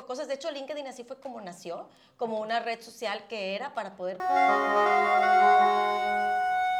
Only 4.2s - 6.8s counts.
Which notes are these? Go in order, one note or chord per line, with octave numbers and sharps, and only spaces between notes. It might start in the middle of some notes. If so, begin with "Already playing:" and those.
Already playing: F#4
C#4
F5
G#3 D#5
G#3
D#5
F#4 F5
F#4
F5
F#4 F#5
G#3
G#3